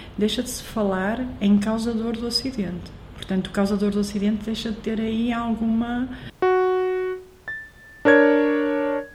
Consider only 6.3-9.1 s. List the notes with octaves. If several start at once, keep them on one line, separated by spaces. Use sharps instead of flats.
F#4
A6
D4 A#4 C#5 G#6